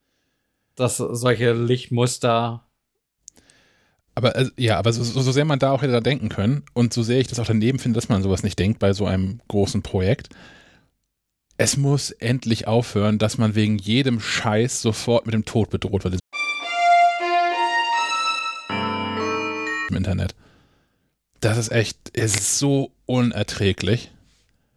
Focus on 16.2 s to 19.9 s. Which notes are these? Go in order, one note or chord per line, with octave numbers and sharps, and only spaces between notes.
D6
F5
F4
A#5
E6
G2 C3 A3 E6 D7
D#4 A4 C#6 B6
A#6